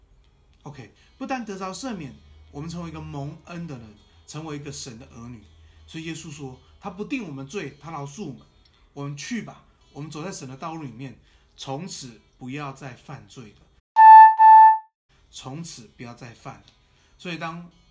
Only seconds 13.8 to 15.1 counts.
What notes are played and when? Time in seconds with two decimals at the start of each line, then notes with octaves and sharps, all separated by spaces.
13.97 A5
14.39 A5